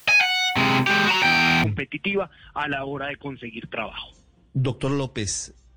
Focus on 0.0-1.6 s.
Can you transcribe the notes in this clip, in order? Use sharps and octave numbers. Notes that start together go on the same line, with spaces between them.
G#5
F#5
C3 G#3
G#3 G4
F#4 A#5
E2 G5